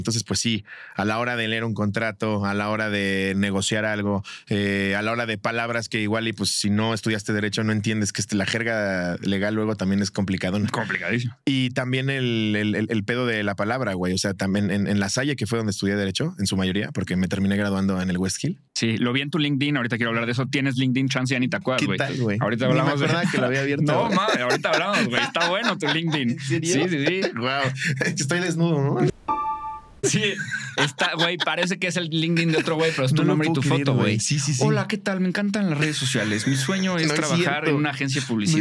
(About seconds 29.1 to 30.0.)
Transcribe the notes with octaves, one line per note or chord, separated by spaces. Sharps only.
A5 D6